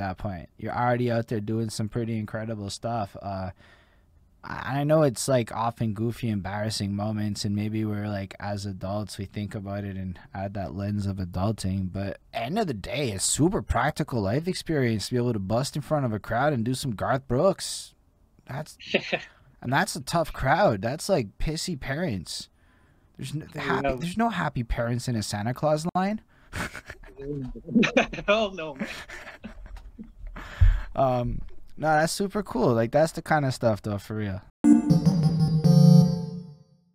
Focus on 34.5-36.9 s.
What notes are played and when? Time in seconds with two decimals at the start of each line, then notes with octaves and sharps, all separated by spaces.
34.64 A#3 D4
34.90 D3 F3
35.06 D#3 F#3
35.23 D#3
35.40 D#3
35.64 D3 F3